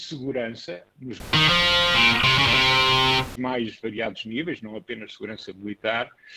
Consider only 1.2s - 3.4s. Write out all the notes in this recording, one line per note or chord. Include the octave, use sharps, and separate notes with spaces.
D#3
F3
A#2
C3
C#3
A#2
C3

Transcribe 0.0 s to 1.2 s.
segurança, nos